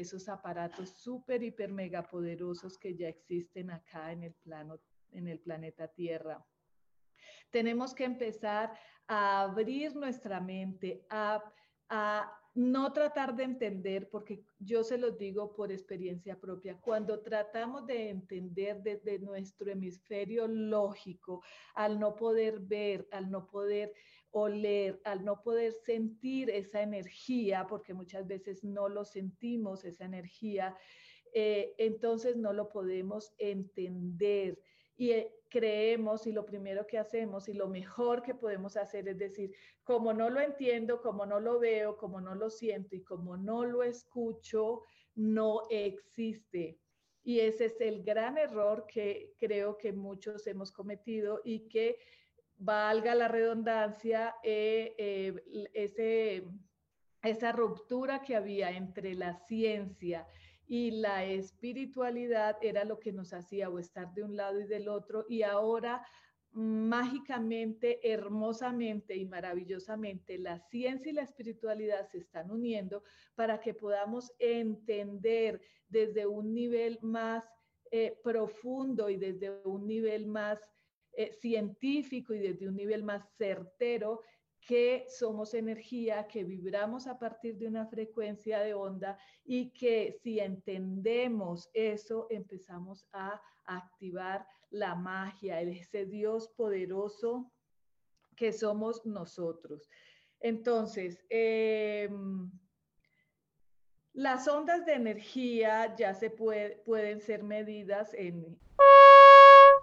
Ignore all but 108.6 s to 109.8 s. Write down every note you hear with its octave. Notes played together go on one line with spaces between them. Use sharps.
C#5